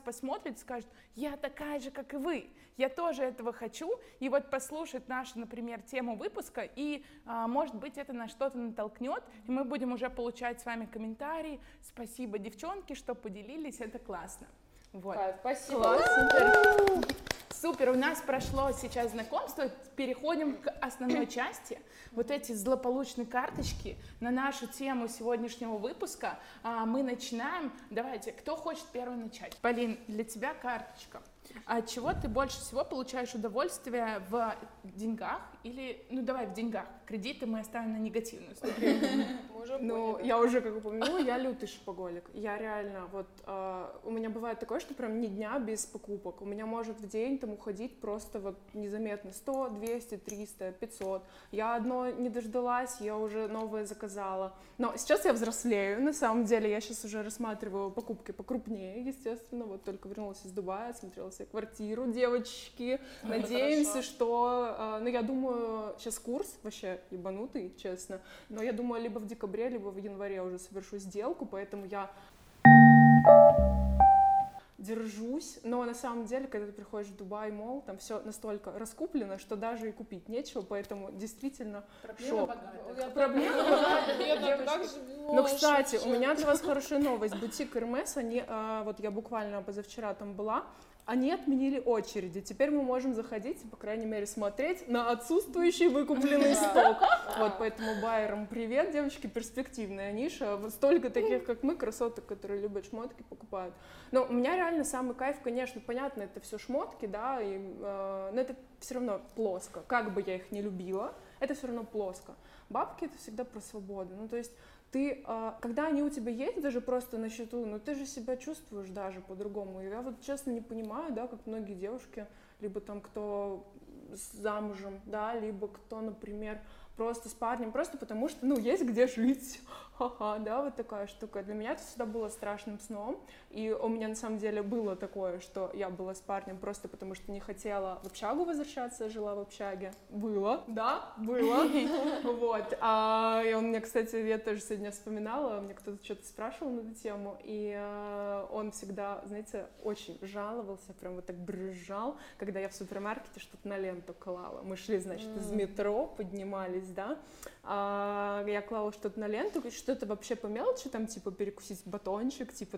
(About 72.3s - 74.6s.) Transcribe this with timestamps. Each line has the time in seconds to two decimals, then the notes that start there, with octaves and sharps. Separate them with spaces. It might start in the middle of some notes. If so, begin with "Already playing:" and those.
72.65 D3 A#3 G5 A#6
73.25 D5 E5 G#5
73.58 C2
74.00 G5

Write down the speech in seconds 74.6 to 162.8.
держусь, но на самом деле, когда ты приходишь в Дубай Мол, там все настолько раскуплено, что даже и купить нечего, поэтому действительно Проблема богатых. Проблема богатых. Ну, кстати, у меня для вас хорошая новость. Бутик Hermes, они, а, вот я буквально позавчера там была, они отменили очереди. Теперь мы можем заходить и, по крайней мере, смотреть на отсутствующий выкупленный сток. Вот, поэтому байерам привет, девочки, перспективная ниша. Вот столько таких, как мы, красоток, которые любят шмотки, покупают. Но у меня реально самый кайф, конечно, понятно, это все шмотки, да, и, э, но это все равно плоско. Как бы я их не любила, это все равно плоско. Бабки это всегда про свободу. Ну, то есть ты, а, когда они у тебя есть, даже просто на счету, ну ты же себя чувствуешь даже по-другому. Я вот честно не понимаю, да, как многие девушки, либо там кто замужем, да, либо кто, например, просто с парнем, просто потому что, ну, есть где жить, ха-ха, да, вот такая штука. Для меня это всегда было страшным сном, и у меня на самом деле было такое, что я была с парнем просто потому что не хотела в общагу возвращаться, жила в общаге. Было, да, было, вот. А, он мне, кстати, я тоже сегодня вспоминала, мне кто-то что-то спрашивал на эту тему, и э, он всегда, знаете, очень жаловался, прям вот так брызжал, когда я в супермаркете что-то на ленту клала. Мы шли, значит, из метро, поднимались есть, да, а, я клала что-то на ленту, что-то вообще по мелочи, там, типа, перекусить батончик, типа,